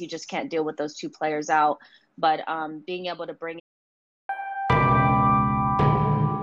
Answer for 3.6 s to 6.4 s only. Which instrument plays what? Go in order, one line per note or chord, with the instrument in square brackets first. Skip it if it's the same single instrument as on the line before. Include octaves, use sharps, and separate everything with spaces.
[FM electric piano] G5
[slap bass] E1 C#2 [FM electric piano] G5 B5 D6
[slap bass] D#1 D3 G#3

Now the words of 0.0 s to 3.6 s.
he just can't deal with those two players out. But um, being able to bring